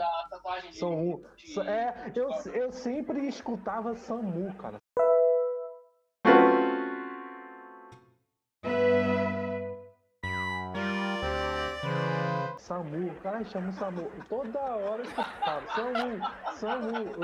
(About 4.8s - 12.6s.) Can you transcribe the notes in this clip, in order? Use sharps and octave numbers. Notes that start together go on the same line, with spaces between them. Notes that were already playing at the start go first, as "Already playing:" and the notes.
B4 E5
A3 C4 C#4 F4 F#4 B4
G2 B3 B4 E5
F#2 B5
G3 F4 A#4 D5
D2 C4 G4
C#3 E3 G#3 B4 C5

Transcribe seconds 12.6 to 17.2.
Samu. O cara chama Samu. Toda hora eu escutava. Samu, Samu.